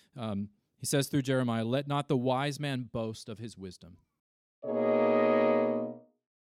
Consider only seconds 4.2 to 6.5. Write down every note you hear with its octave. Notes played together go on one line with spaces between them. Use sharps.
B2 A#3 D#4 G#4 C#5 D#5